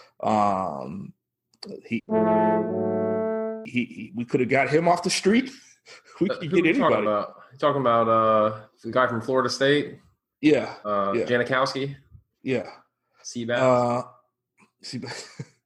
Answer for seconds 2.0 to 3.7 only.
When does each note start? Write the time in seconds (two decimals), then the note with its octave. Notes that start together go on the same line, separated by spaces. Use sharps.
2.10 A2 F3 G#3 A3
2.64 G#2 F#3 A3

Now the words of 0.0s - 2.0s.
Um he,